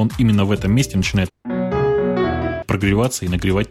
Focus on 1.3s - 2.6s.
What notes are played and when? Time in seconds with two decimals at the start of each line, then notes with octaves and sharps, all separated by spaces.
1.45 B2 F#3
1.71 C#2 G#4
1.98 B2 F#3
2.17 F#4
2.23 E1 E4
2.42 E4